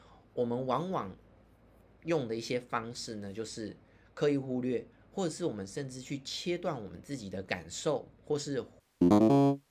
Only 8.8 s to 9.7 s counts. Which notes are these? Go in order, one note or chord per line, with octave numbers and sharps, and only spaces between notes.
F2
G#2
A2
C#3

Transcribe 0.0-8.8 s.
我们往往用的一些方式呢，就是刻意忽略，或者是我们甚至去切断我们自己的感受，或是